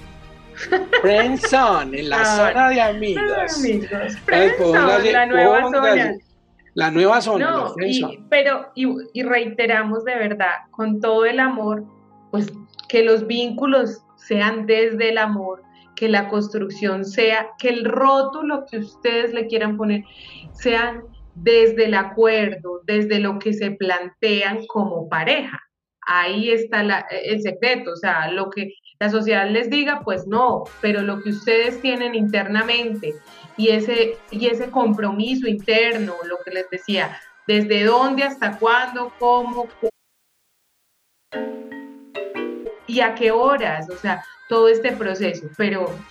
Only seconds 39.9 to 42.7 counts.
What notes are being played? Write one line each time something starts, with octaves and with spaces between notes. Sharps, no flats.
A#3 C4 C#4 A4 C5 D#5
C#4
G4 G#4 D5 E5
B3 D#4 F4 G#4 A#4 B4